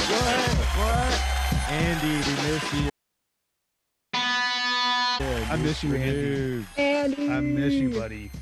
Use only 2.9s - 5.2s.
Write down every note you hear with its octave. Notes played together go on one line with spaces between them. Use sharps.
B3